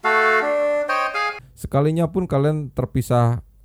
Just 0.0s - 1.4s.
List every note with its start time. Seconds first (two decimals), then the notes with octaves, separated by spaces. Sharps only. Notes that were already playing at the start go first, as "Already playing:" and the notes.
0.04 A3 F#4 A4 F5
0.42 D4
0.89 C5 C#5 D#5 G5
1.14 G#4 F5 G#5